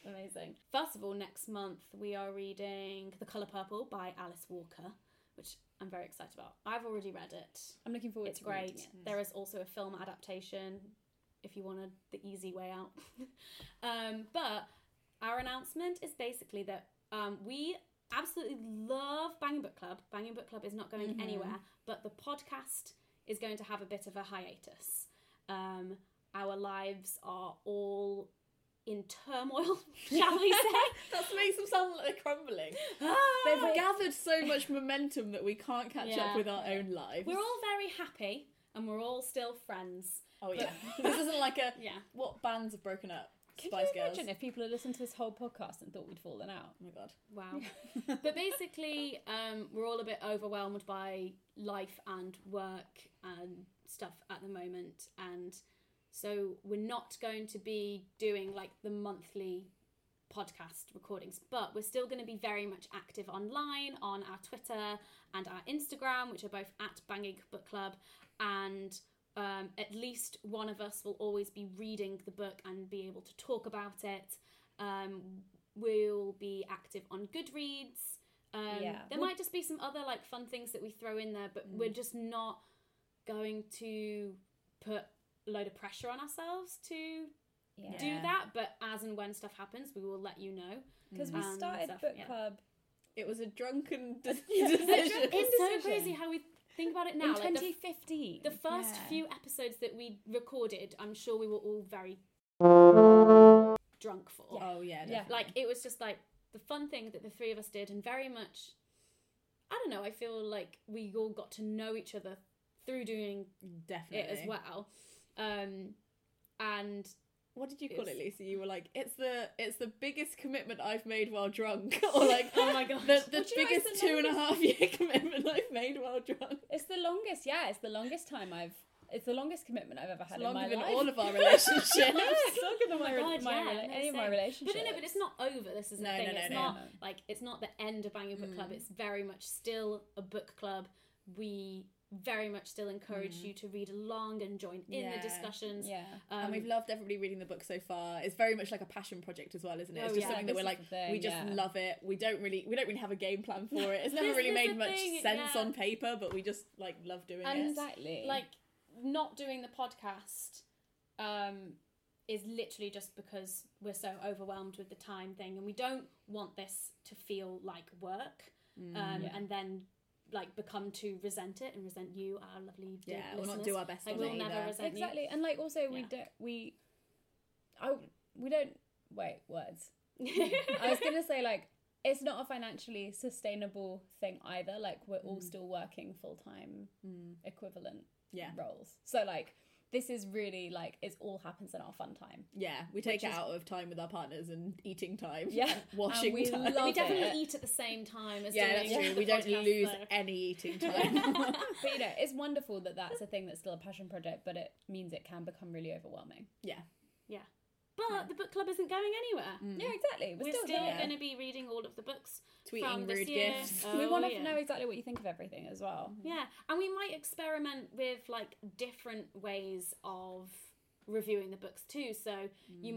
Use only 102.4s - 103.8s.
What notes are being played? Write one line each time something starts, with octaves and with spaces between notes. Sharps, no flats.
F3
A3
A3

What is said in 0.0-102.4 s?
Amazing. First of all, next month we are reading The Colour Purple by Alice Walker, which I'm very excited about. I've already read it. I'm looking forward It's to reading it. It's great. it. There is also a film adaptation if you wanted the easy way out. um, but our announcement is basically that um, we absolutely love Banging Book Club. Banging Book Club is not going Mm-hmm. anywhere, but the podcast is going to have a bit of a hiatus. Um, our lives are all in turmoil, shall we say? That makes them sound like they're crumbling. Ah! They've gathered so much momentum that we can't catch Yeah. up with our own lives. We're all very happy and we're all still friends. Oh yeah. this isn't like a Yeah. what bands have broken up? Can Spice you Girls. imagine if people had listened to this whole podcast and thought we'd fallen out? Oh my god. Wow. but basically, um, we're all a bit overwhelmed by life and work and stuff at the moment. And so we're not going to be doing like the monthly podcast recordings, but we're still going to be very much active online on our Twitter and our Instagram, which are both at Banging Book Club. And um, at least one of us will always be reading the book and be able to talk about it. Um, we'll be active on Goodreads. Um, Yeah. There might just be some other like fun things that we throw in there, but we're just not going to put load of pressure on ourselves to Yeah. do that. But as and when stuff happens, we will let you know. Because we started stuff, book yeah. club It was a drunken de- decision. It's so crazy how we think about it in now. Like, the 2015. the first Yeah. few episodes that we recorded, I'm sure we were all very